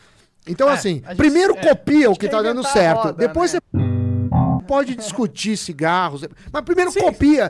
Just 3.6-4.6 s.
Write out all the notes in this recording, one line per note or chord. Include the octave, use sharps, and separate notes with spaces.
G2 B2
E1 C2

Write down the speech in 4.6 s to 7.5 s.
você pode discutir cigarros. Mas primeiro Sim, copia.